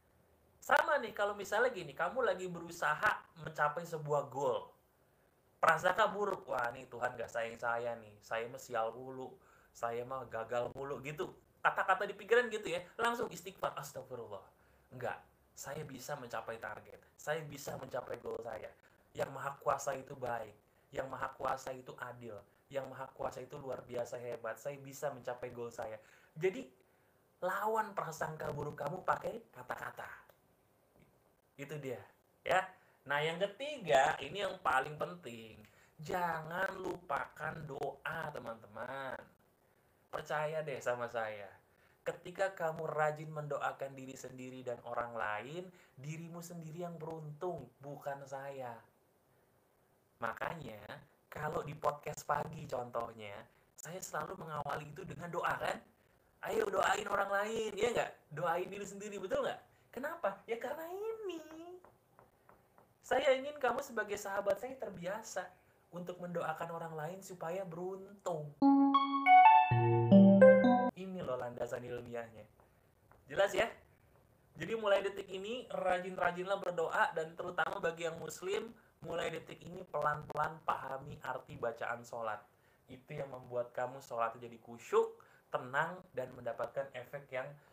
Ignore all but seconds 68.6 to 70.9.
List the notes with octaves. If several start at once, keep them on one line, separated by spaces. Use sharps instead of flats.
C#4
C#6
F#5
A5
A#2
G3
C5
B3